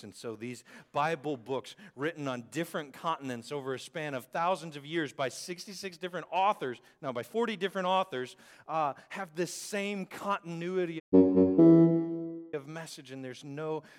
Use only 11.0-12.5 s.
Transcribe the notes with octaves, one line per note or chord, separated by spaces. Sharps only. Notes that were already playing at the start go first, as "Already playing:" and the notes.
F#2
F#2
E3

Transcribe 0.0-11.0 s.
And so these Bible books, written on different continents over a span of thousands of years by 66 different authors, now by 40 different authors, uh, have this same continuity